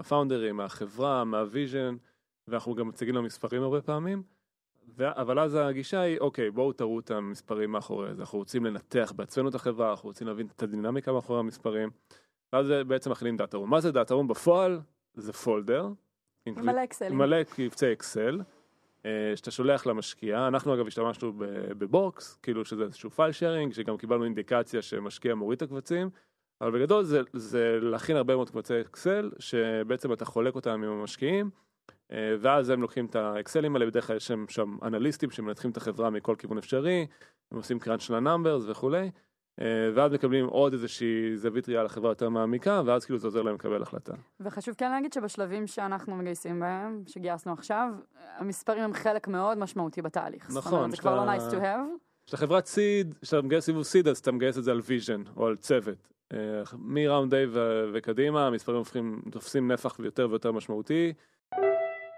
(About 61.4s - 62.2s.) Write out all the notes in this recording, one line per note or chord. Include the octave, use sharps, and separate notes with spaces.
F#5
G4
E5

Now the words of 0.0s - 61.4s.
founderים, מהחברה, מה vision, ואנחנו גם מציגים לה מספרים הרבה פעמים, אבל אז הגישה היא, אוקיי, בואו תראו את המספרים מאחורי זה, אנחנו רוצים לנתח בעצמנו את החברה, אנחנו רוצים להבין את הדינמיקה מאחורי המספרים, ואז בעצם מכינים data room. מה זה data room? בפועל זה folder. מלא אקסלים. מלא קבצי אקסל. אה, שאתה שולח למשקיע, אנחנו אגב השתמשנו ב Box, כאילו שזה איזשהו file sharing, שגם קיבלנו אינדיקציה שמשקיע מוריד את הקבצים, אבל בגדול זה, זה להכין הרבה מאוד קבצי אקסל, שבעצם אתה חולק אותם עם המשקיעים, אה, ואז הם לוקחים את האקסלים האלה, בדרך כלל יש שם, אנליסטים שמנתחים את החברה מכל כיוון אפשרי, הם עושים crunch של ה numbers וכולי. אה, ואז מקבלים עוד איזושהי זווית ראייה לחברה יותר מעמיקה, ואז כאילו זה עוזר להם לקבל החלטה. וחשוב כן להגיד שבשלבים שאנחנו מגייסים בהם, שגייסנו עכשיו, המספרים הם חלק מאוד משמעותי בתהליך. נכון. זאת אומרת, זה כבר לא nice to have. כשאתה חברת seed, כשאתה מגייס סיבוב seed, אז אתה מגייס את זה על vision או על צוות. אה, מ round A וקדימה, המספרים הופכים, תופסים נפח יותר ויותר משמעותי,